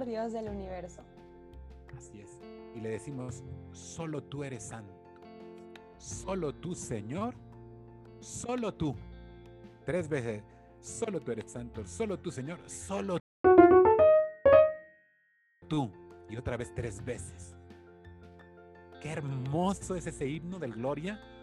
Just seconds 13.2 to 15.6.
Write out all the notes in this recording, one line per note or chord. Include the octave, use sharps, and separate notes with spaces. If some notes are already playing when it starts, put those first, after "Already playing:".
F#4
F4
F#4
A4
D#5
C#5
D#5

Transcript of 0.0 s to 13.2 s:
Dios del universo. Así es. Y le decimos, solo tú eres santo. Solo tú, Señor. Solo tú. Tres veces. Solo tú eres santo. Solo tú, Señor. Solo